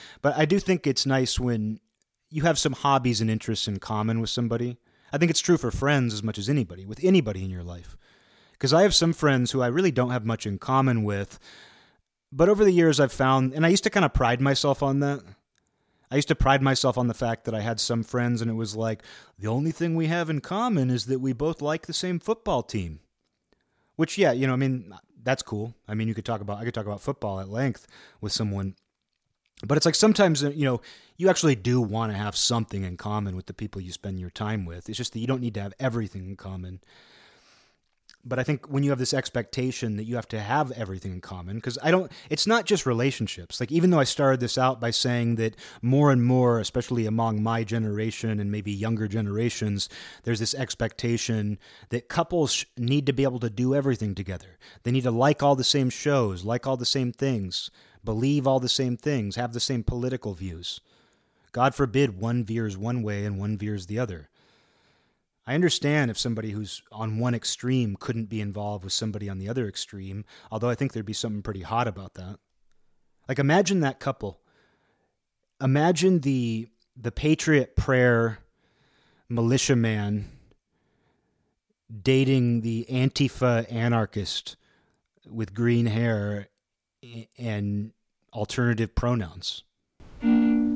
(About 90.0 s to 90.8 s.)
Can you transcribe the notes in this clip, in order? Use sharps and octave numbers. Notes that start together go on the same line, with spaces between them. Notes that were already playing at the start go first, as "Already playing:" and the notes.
A#3 D4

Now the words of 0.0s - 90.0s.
But I do think it's nice when you have some hobbies and interests in common with somebody. I think it's true for friends as much as anybody, with anybody in your life. Because I have some friends who I really don't have much in common with, but over the years I've found, and I used to kind of pride myself on that. I used to pride myself on the fact that I had some friends, and it was like, the only thing we have in common is that we both like the same football team. Which, yeah, you know, I mean, that's cool. I mean, you could talk about, I could talk about football at length with someone but it's like sometimes uh, you know you actually do want to have something in common with the people you spend your time with it's just that you don't need to have everything in common but i think when you have this expectation that you have to have everything in common because i don't it's not just relationships like even though i started this out by saying that more and more especially among my generation and maybe younger generations there's this expectation that couples need to be able to do everything together they need to like all the same shows like all the same things believe all the same things, have the same political views. God forbid one veers one way and one veers the other. I understand if somebody who's on one extreme couldn't be involved with somebody on the other extreme, although I think there'd be something pretty hot about that. Like imagine that couple. Imagine the the patriot prayer militiaman dating the Antifa anarchist with green hair and alternative pronouns.